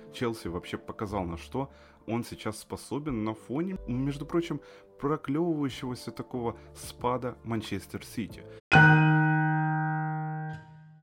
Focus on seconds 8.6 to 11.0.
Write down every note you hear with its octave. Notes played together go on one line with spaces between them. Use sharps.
D#3 F#6 D#7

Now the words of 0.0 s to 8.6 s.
Челси вообще показал на что он сейчас способен на фоне, между прочим, проклевывающегося такого спада Манчестер Сити.